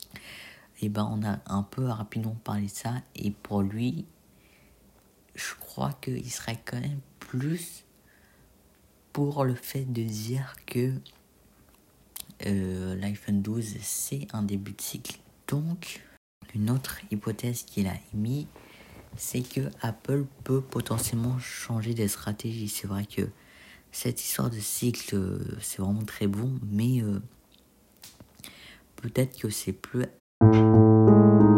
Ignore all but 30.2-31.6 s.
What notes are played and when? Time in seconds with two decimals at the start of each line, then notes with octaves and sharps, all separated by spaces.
30.41 A2
30.74 A2
31.07 G#3
31.40 D#4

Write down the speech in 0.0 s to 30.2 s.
Et ben on a un peu rapidement parlé de ça, et pour lui, je crois qu'il serait quand même plus pour le fait de dire que euh, l'iPhone 12 c'est un début de cycle. Donc, une autre hypothèse qu'il a émise, c'est que Apple peut potentiellement changer de stratégie. C'est vrai que cette histoire de cycle, euh, c'est vraiment très bon, mais euh, peut-être que c'est plus